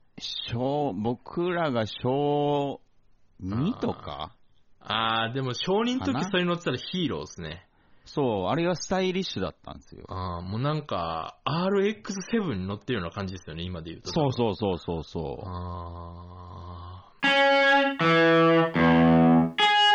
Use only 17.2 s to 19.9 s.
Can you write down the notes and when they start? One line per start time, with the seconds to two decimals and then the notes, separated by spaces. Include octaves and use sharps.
17.24 C#4
18.01 E3
18.75 E2
19.60 G#4